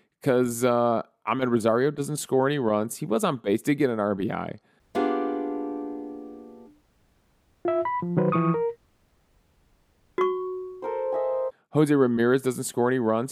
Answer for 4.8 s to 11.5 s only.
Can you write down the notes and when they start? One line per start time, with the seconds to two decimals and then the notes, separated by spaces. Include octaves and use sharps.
4.95 A#3 B3 D4 F4 G4 G#4
7.65 F4 E5
7.85 B5
8.02 F3
8.17 D#3 F#3 B4 C5
8.32 E3 F3 C#6 D#6
8.54 A#4
10.18 F#4 C#6
10.82 A4 A#4 C5
11.12 D#5 E5 G#5